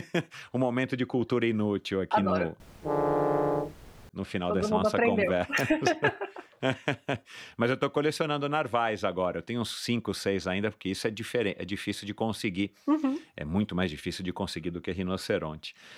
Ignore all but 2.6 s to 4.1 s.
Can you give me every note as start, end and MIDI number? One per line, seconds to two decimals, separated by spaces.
2.84 3.64 50
2.84 3.64 51
2.84 3.64 53
2.84 3.64 68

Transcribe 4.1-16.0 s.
no final Todo dessa nossa aprendeu. conversa. Mas eu tô colecionando narvais agora. Eu tenho uns 5, 6 ainda, porque isso é diferente, é difícil de conseguir. Uhum. É muito mais difícil de conseguir do que rinoceronte.